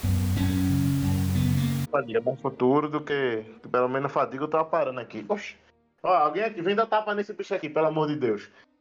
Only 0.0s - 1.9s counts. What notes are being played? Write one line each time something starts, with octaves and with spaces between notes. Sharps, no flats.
F#2 B3
F#2 C#4
C#3
F#2
C#3 B3
A#3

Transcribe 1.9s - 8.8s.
Fadiga, mais futuro do que, pelo menos fadiga eu tava parando aqui. Oxi. Ó, alguém aqui, vem dar tapa nesse bicho aqui, pelo amor de Deus.